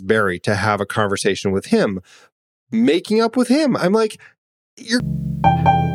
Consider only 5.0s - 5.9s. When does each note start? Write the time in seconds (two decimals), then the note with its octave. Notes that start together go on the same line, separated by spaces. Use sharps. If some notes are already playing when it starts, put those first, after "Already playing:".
Already playing: C#2 C#3 E3 G#3
5.44 F2 C3 E3 G5
5.66 G5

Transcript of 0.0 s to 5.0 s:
Barry to have a conversation with him, making up with him. I'm like, your